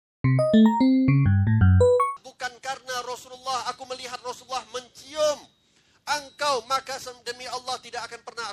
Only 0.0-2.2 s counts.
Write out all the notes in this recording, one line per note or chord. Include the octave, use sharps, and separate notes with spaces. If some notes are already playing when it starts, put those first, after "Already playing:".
C3
D#5
A3
A#5
C4
C#3
G2
A2
F#2
B4
C#6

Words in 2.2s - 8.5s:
bukan karena Rasulullah, aku melihat Rasulullah mencium engkau, maka demi Allah tidak akan pernah